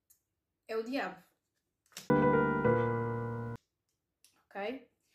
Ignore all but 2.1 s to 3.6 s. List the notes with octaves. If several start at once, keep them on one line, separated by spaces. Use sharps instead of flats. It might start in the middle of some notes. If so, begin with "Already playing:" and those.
Already playing: D2 D3 G3 A#3 B4
B4
A#4
A#2 A#3 B4